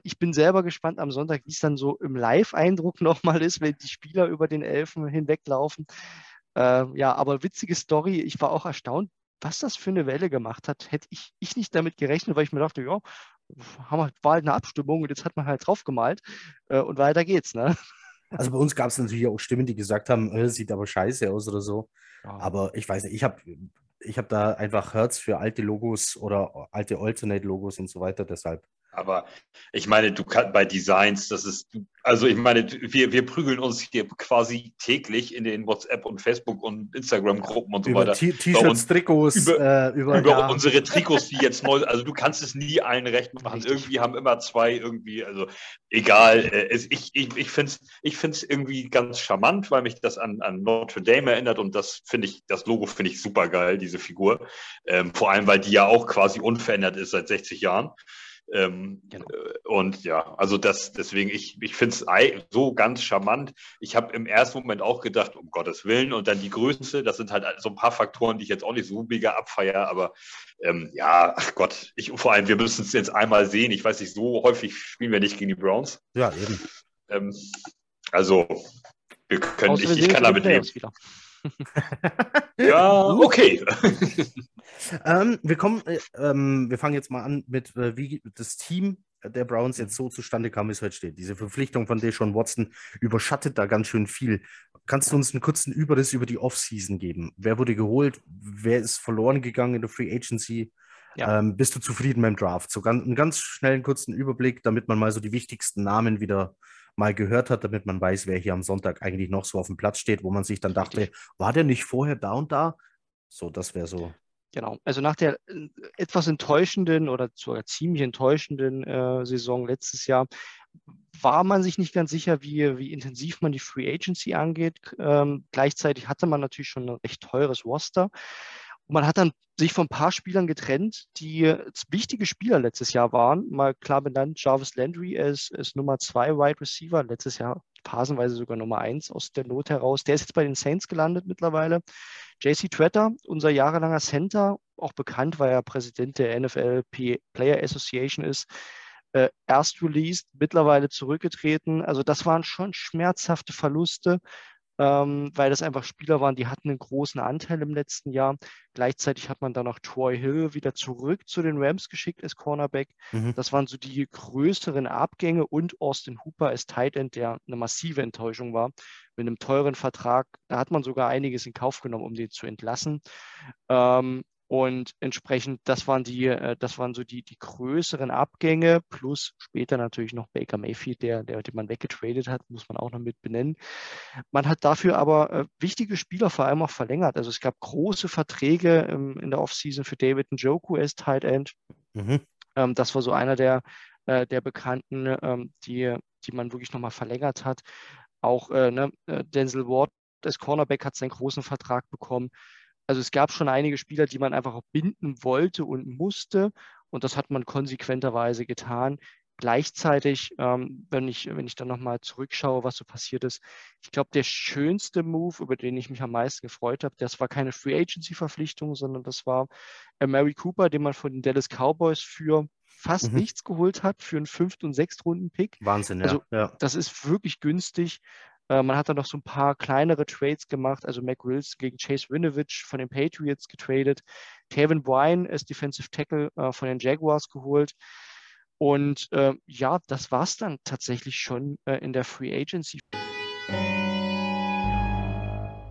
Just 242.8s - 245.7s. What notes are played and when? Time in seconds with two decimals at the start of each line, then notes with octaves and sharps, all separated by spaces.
242.93 G#4 B4
243.49 G2 F#3
244.15 G#5
244.64 G#1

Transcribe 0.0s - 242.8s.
Ich bin selber gespannt am Sonntag, wie es dann so im Live-Eindruck nochmal ist, wenn die Spieler über den Elfen hinweglaufen. Äh, ja, aber witzige Story. Ich war auch erstaunt, was das für eine Welle gemacht hat. Hätte ich, ich nicht damit gerechnet, weil ich mir dachte, ja, war halt eine Abstimmung und jetzt hat man halt draufgemalt äh, und weiter geht's. Ne? Also bei uns gab es natürlich auch Stimmen, die gesagt haben, äh, sieht aber scheiße aus oder so. Ja. Aber ich weiß nicht, ich habe ich habe da einfach Herz für alte Logos oder alte Alternate-Logos und so weiter. Deshalb aber ich meine, du kannst bei Designs, das ist, also ich meine, wir, wir prügeln uns hier quasi täglich in den WhatsApp und Facebook und Instagram-Gruppen und so über weiter. T-Shirts, Trikots, über, äh, über, über ja. unsere Trikots, die jetzt neu, also du kannst es nie allen recht machen. Richtig. Irgendwie haben immer zwei irgendwie, also egal. Äh, ich ich, ich finde es ich find's irgendwie ganz charmant, weil mich das an, an Notre Dame erinnert und das finde ich, das Logo finde ich super geil, diese Figur. Ähm, vor allem, weil die ja auch quasi unverändert ist seit 60 Jahren. Ähm, genau. Äh, und ja, also das, deswegen, ich, ich finde es so ganz charmant. Ich habe im ersten Moment auch gedacht, um Gottes Willen, und dann die Größe, das sind halt so ein paar Faktoren, die ich jetzt auch nicht so mega abfeiere, aber ähm, ja, ach Gott, ich, vor allem, wir müssen es jetzt einmal sehen. Ich weiß nicht, so häufig spielen wir nicht gegen die Browns. Ja, eben. Ähm, also, wir können, ich, ich kann damit leben. ja, okay. ähm, wir kommen, äh, ähm, wir fangen jetzt mal an mit, äh, wie das Team der Browns jetzt so zustande kam, wie es heute steht. Diese Verpflichtung von Deshaun Watson überschattet da ganz schön viel. Kannst du uns einen kurzen Überriss über die Offseason geben? Wer wurde geholt? Wer ist verloren gegangen in der Free Agency? Ja. Ähm, bist du zufrieden beim Draft? So ganz, einen ganz schnellen, kurzen Überblick, damit man mal so die wichtigsten Namen wieder mal gehört hat, damit man weiß, wer hier am Sonntag eigentlich noch so auf dem Platz steht, wo man sich dann dachte, war der nicht vorher da und da? So, das wäre so. Genau, also nach der äh, etwas enttäuschenden oder sogar ziemlich enttäuschenden äh, Saison letztes Jahr war man sich nicht ganz sicher, wie, wie intensiv man die Free Agency angeht. Ähm, gleichzeitig hatte man natürlich schon ein recht teures Roster. Man hat dann sich von ein paar Spielern getrennt, die wichtige Spieler letztes Jahr waren. Mal klar benannt, Jarvis Landry ist, ist Nummer zwei Wide Receiver, letztes Jahr phasenweise sogar Nummer eins aus der Not heraus. Der ist jetzt bei den Saints gelandet mittlerweile. JC Tretter, unser jahrelanger Center, auch bekannt, weil er Präsident der NFL Player Association ist, äh, erst released, mittlerweile zurückgetreten. Also das waren schon schmerzhafte Verluste ähm, weil das einfach Spieler waren, die hatten einen großen Anteil im letzten Jahr. Gleichzeitig hat man dann auch Troy Hill wieder zurück zu den Rams geschickt als Cornerback. Mhm. Das waren so die größeren Abgänge und Austin Hooper als Tight End, der eine massive Enttäuschung war. Mit einem teuren Vertrag, da hat man sogar einiges in Kauf genommen, um den zu entlassen. Ähm, und entsprechend, das waren die, äh, das waren so die, die größeren Abgänge, plus später natürlich noch Baker Mayfield, der, der, den man weggetradet hat, muss man auch noch mit benennen. Man hat dafür aber äh, wichtige Spieler vor allem auch verlängert. Also es gab große Verträge ähm, in der Offseason für David Njoku als Tight End. Mhm. Ähm, das war so einer der, äh, der Bekannten, ähm, die, die man wirklich nochmal verlängert hat. Auch ne, Denzel Ward als Cornerback hat seinen großen Vertrag bekommen. Also es gab schon einige Spieler, die man einfach auch binden wollte und musste. Und das hat man konsequenterweise getan. Gleichzeitig, ähm, wenn, ich, wenn ich dann nochmal zurückschaue, was so passiert ist, ich glaube, der schönste Move, über den ich mich am meisten gefreut habe, das war keine Free Agency-Verpflichtung, sondern das war äh, Mary Cooper, den man von den Dallas Cowboys für fast mhm. nichts geholt hat, für einen Fünft- und Sechstrunden-Pick. Wahnsinn, ja. Also, ja. Das ist wirklich günstig. Äh, man hat dann noch so ein paar kleinere Trades gemacht, also Mac Wills gegen Chase Winovich von den Patriots getradet, Kevin Bryan ist Defensive Tackle äh, von den Jaguars geholt. Und äh, ja, das war es dann tatsächlich schon äh, in der Free Agency.